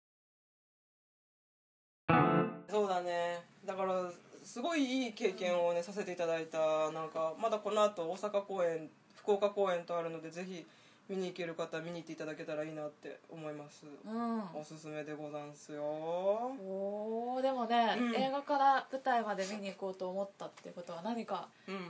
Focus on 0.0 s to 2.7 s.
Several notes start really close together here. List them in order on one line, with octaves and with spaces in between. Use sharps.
E3 B3 D3 F3 A3